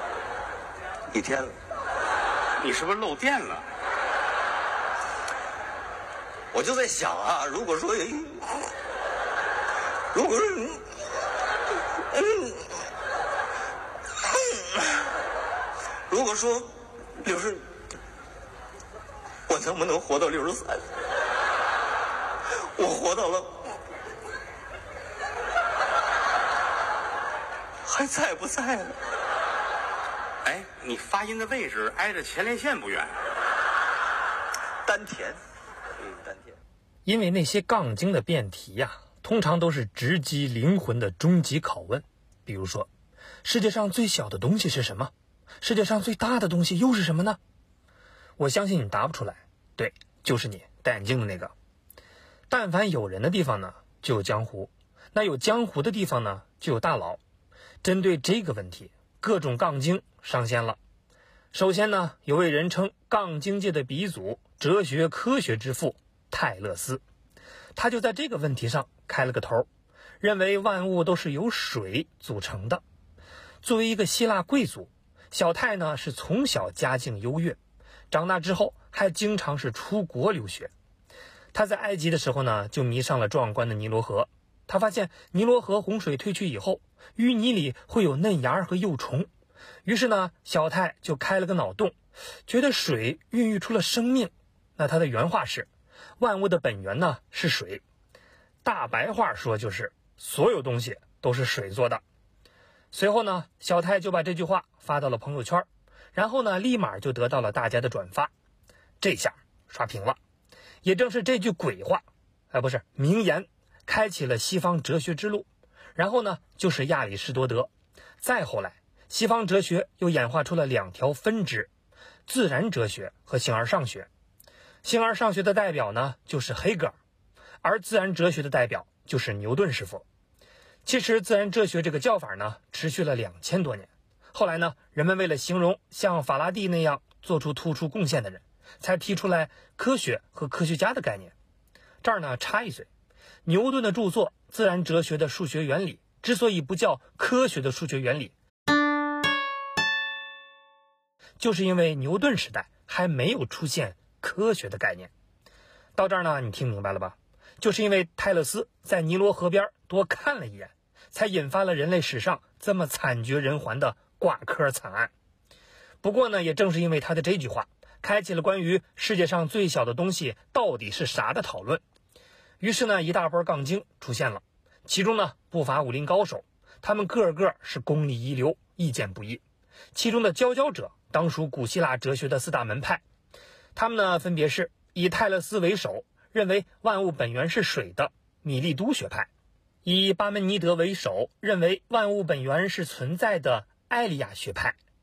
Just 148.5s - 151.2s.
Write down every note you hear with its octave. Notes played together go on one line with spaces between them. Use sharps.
D4
C#5
A5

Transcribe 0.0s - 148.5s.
一天了。你是不是漏电了？我就在想啊，如果说，如果说，嗯，如果说六十，我能不能活到六十三？我活到了，还在不在了？哎，你发音的位置挨着前列腺不远。丹田，嗯，丹田。因为那些杠精的辩题呀，通常都是直击灵魂的终极拷问。比如说，世界上最小的东西是什么？世界上最大的东西又是什么呢？我相信你答不出来。对，就是你戴眼镜的那个。但凡有人的地方呢，就有江湖；那有江湖的地方呢，就有大佬。针对这个问题，各种杠精上线了。首先呢，有位人称杠精界的鼻祖、哲学科学之父泰勒斯，他就在这个问题上开了个头，认为万物都是由水组成的。作为一个希腊贵族，小泰呢是从小家境优越，长大之后还经常是出国留学。他在埃及的时候呢，就迷上了壮观的尼罗河。他发现尼罗河洪水退去以后，淤泥里会有嫩芽和幼虫。于是呢，小泰就开了个脑洞，觉得水孕育出了生命。那他的原话是：“万物的本源呢是水。”大白话说就是所有东西都是水做的。随后呢，小泰就把这句话发到了朋友圈，然后呢，立马就得到了大家的转发，这下刷屏了。也正是这句鬼话，哎，不是名言，开启了西方哲学之路。然后呢，就是亚里士多德，再后来。西方哲学又演化出了两条分支：自然哲学和形而上学。形而上学的代表呢，就是黑格尔，而自然哲学的代表就是牛顿师傅。其实，自然哲学这个叫法呢，持续了两千多年。后来呢，人们为了形容像法拉第那样做出突出贡献的人，才提出来科学和科学家的概念。这儿呢，插一嘴，牛顿的著作《自然哲学的数学原理》之所以不叫科学的数学原理，